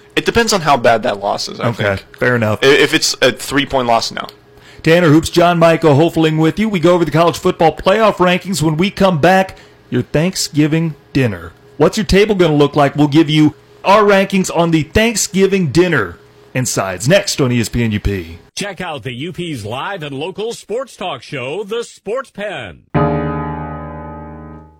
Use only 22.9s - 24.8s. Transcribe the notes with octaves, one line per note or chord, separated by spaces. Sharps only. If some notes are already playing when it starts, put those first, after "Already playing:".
D#2 D3 G#4 D5 F5 D#6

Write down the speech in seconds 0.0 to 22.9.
It depends on how bad that loss is. I Okay, think fair enough. If it's a three point loss no. Tanner Hoops, John Michael Hofling with you. We go over the college football playoff rankings. When we come back, your Thanksgiving dinner. What's your table going to look like? We'll give you our rankings on the Thanksgiving dinner insides next on ESPN UP. Check out the UP's live and local sports talk show, The Sports Pen.